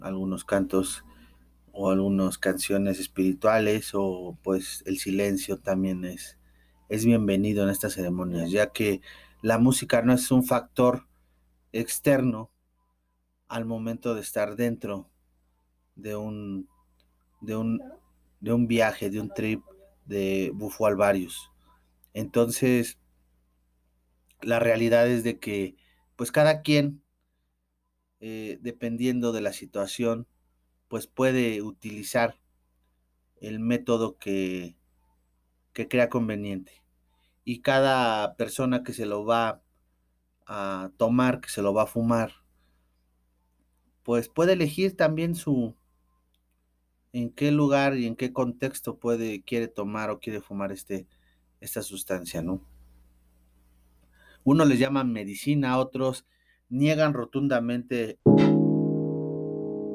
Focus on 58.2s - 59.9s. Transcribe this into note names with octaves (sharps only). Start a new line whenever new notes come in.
D#3 G#3 C#4 F4 G#4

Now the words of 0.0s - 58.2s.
algunos cantos o algunas canciones espirituales o pues el silencio también es, es bienvenido en estas ceremonias, ya que la música no es un factor externo al momento de estar dentro de un, de un, de un viaje, de un trip de Bufo Alvarius. Entonces, la realidad es de que, pues cada quien, eh, dependiendo de la situación, pues puede utilizar el método que, que crea conveniente. Y cada persona que se lo va a tomar, que se lo va a fumar, pues puede elegir también su en qué lugar y en qué contexto puede quiere tomar o quiere fumar este esta sustancia, ¿no? Unos les llaman medicina, otros niegan rotundamente